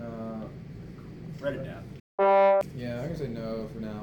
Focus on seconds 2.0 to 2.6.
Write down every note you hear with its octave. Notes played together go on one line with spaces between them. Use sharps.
G3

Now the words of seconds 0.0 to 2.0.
Uh, Write it down.